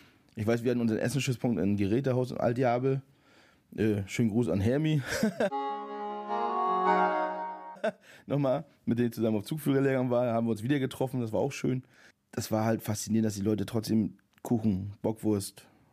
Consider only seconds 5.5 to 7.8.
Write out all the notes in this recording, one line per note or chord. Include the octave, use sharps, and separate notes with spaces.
C#4 G#4
G#3
G#3
F4
A#3 G#4
F#4
F#3
D#4 F#5
F5